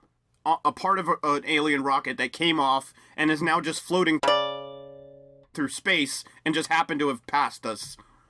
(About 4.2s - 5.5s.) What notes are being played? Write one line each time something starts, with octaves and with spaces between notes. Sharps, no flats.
C#3 D5